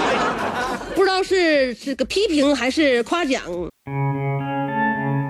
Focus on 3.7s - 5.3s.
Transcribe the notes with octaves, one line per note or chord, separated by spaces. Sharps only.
C#3
C#3
C#4
A3 A5
C#3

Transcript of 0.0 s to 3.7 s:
不知道是这个批评还是夸奖，